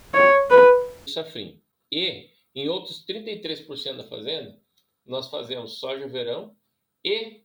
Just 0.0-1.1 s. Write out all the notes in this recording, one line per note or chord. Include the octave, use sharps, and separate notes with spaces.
C#5
B4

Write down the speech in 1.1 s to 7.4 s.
safrinha. E em outros 33% da fazenda, nós fazemos soja verão e